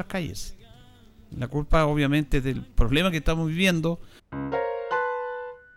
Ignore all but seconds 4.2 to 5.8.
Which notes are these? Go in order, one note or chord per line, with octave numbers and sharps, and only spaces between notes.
C#2
A#4 C5 C#5 F5 A#5
B4 A5 C6 F#6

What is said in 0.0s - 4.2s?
las calles. La culpa, obviamente, es del problema que estamos viviendo,